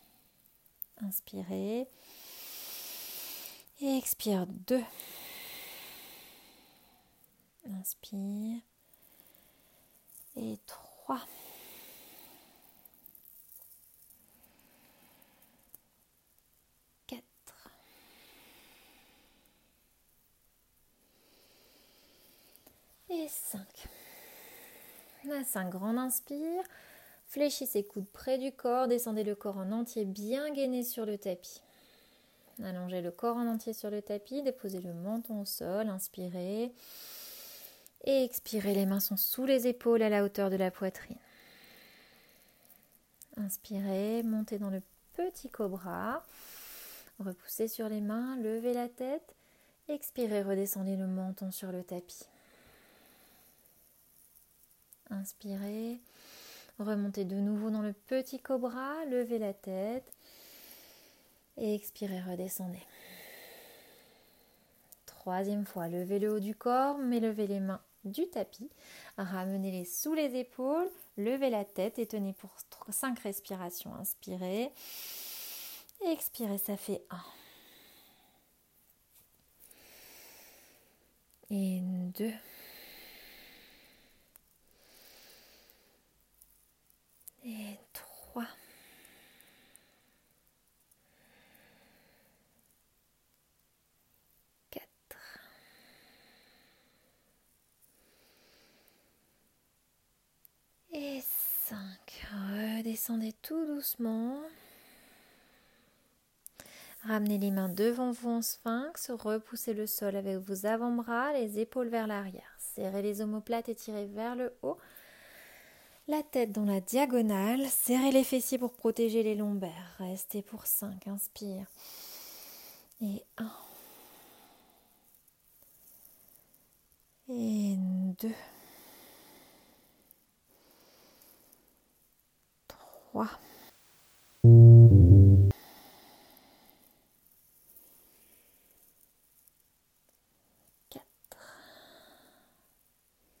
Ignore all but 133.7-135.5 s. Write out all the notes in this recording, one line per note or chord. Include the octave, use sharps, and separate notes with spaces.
A#2
G2
F2
G2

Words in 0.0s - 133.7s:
Inspirez. Et expire 2. Inspire. Et 3. Et 5. À 5 grand inspire. Fléchissez coudes près du corps, descendez le corps en entier bien gainé sur le tapis. Allongez le corps en entier sur le tapis, déposez le menton au sol, inspirez. Et expirez, les mains sont sous les épaules à la hauteur de la poitrine. Inspirez, montez dans le petit cobra. Repoussez sur les mains, levez la tête. Expirez, redescendez le menton sur le tapis. Inspirez, remontez de nouveau dans le petit cobra, levez la tête. Et expirez, redescendez. Troisième fois, levez le haut du corps, mais levez les mains du tapis. Ramenez-les sous les épaules, levez la tête et tenez pour 5 respirations. Inspirez. Expirez, ça fait 1. Et 2. Et 3. Et 5. Redescendez tout doucement. Ramenez les mains devant vous en sphinx, repoussez le sol avec vos avant-bras, les épaules vers l'arrière. Serrez les omoplates et tirez vers le haut. La tête dans la diagonale, serrez les fessiers pour protéger les lombaires. Restez pour 5, inspire. Et 1. Et 2.